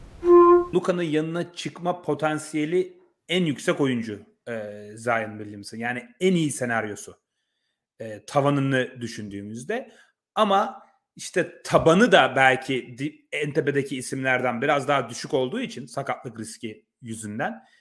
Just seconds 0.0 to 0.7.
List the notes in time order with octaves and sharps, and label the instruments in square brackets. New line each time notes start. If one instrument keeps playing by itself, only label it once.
[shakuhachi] F4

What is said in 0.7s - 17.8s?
Luka'nın yanına çıkma potansiyeli en yüksek oyuncu e, Zion Williamson. Yani en iyi senaryosu e, tavanını düşündüğümüzde. Ama işte tabanı da belki en tepedeki isimlerden biraz daha düşük olduğu için sakatlık riski yüzünden